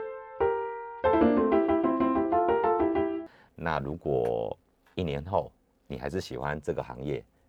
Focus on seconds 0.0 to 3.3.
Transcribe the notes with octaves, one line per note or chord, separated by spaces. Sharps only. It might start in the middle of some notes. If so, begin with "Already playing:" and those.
Already playing: A4 C5
G4 A#4
A4 C5
E4
A#3 D4
A3 C4
E4 G4
E4 G4
C4 E4
C4 E4
E4 G4
F4 A4
G4 A#4
F4 A4
E4 G4
E4 G4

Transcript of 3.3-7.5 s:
那如果一年后你还是喜欢这个行业，